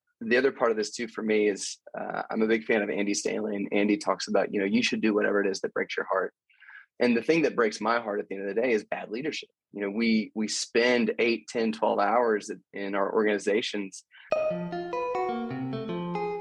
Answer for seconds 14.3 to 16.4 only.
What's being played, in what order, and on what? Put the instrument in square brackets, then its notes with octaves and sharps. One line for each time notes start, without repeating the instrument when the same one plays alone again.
[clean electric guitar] D#5
F3
F4
B4
F#4
A#3
C3
A3
F3
G#4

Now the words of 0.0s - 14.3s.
the other part of this too for me is uh, I'm a big fan of Andy Stanley, and Andy talks about you know you should do whatever it is that breaks your heart. And the thing that breaks my heart at the end of the day is bad leadership. You know, we we spend 8, 10, 12 hours in our organizations.